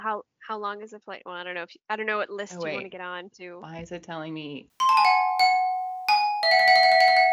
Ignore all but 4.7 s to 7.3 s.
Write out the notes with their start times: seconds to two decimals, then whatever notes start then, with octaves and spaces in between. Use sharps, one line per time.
4.80 C6
4.89 A5
4.97 G#5
5.05 F#5
5.39 F#5
6.09 G#5
6.43 E5
6.51 F#5
6.59 E5
6.68 F#5
6.76 E5
6.83 F#5
6.92 E5
7.01 F#5
7.08 E5
7.17 F#5